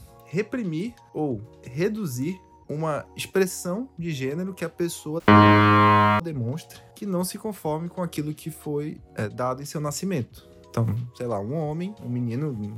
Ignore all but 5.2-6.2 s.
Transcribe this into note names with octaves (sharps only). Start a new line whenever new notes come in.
G#2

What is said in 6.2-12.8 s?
demonstre que não se conforme com aquilo que foi é, dado em seu nascimento. Então, sei lá, um homem, um menino